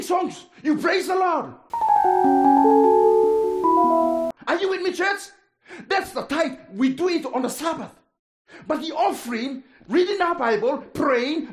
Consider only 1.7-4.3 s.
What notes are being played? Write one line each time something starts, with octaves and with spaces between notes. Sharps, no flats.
A#5
A5
G#5
G5
F#4 F#5
C#4 G5
C#4 G#5
A5
A4
G#5
F#4 A5
A4
D4
F#4
E4 B5
F5
B3
E5
B3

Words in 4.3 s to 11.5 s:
Are you with me, church? That's the tithe. We do it on the Sabbath. But the offering, reading our Bible, praying,